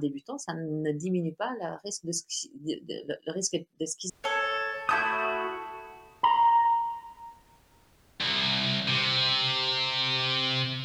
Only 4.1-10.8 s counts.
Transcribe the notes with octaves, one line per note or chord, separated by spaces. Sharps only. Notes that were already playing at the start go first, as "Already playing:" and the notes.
A4 C#5
A3 E4 F#4 A5 D#6 G6
A#5
C2
C3